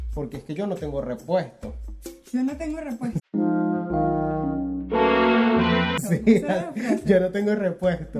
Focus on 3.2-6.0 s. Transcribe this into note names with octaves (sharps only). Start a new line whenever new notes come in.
F3 G#3 C4 D#4
B1 D#3 F4 F5
C#4
A3 A#3 C#4 F#4 A4 B4 A5
E2 F3 C4 B4